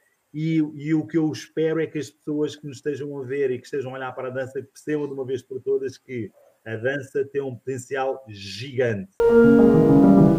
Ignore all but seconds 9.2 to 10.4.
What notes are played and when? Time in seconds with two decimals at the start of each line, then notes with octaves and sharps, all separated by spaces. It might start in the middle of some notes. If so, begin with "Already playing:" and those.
Already playing: A#4
9.29 A#3
9.44 C#3
9.59 G#3
9.74 E3
9.89 C#3
10.03 G3
10.18 E3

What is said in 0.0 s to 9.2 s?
E, e, o que eu espero é que as pessoas que nos estejam a ver e que estejam a olhar para a dança percebam de uma vez por todas que a dança tem um potencial gigante.